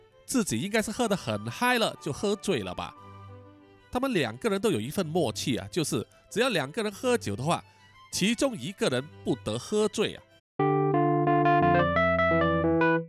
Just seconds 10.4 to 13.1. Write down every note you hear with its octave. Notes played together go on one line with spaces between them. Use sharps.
D3 G4
D3 F4
D3 F4
F4
F2 F4
C5
D5
F2 E5
E5
E3
D5
E3
B4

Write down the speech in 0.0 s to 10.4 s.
自己应该是喝得很嗨了，就喝醉了吧。他们两个人都有一份默契啊，就是只要两个人喝酒的话，其中一个人不得喝醉啊，